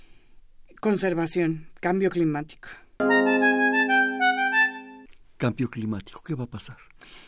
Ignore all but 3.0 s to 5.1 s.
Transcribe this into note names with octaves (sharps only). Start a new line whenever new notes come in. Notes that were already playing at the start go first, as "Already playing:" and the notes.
Already playing: G#3 C4 F4 G#4
A#5
A5
G#5
G#5
A5
G5
F#5
G5
A5